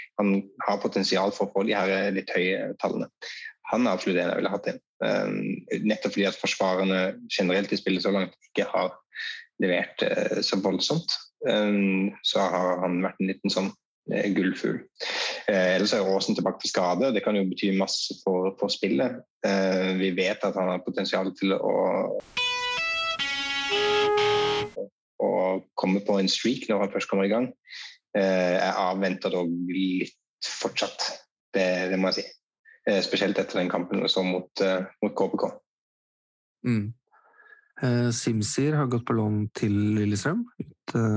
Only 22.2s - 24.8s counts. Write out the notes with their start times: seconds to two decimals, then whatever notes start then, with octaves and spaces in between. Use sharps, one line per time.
22.38 B4
22.77 E5
23.20 C#4
23.72 C#4 E4 G#4
24.18 A#2 D#3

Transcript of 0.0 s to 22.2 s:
Han har potensial for å få de her litt høye tallene. Han er absolutt en jeg ville hatt inn. Eh, nettopp fordi at forsvarerne generelt i spillet så langt ikke har levert så voldsomt. Så har han vært en liten sånn gullfugl. Eh, ellers er Aasen tilbake til skade. Det kan jo bety masse for, for spillet. Eh, vi vet at han har potensial til å,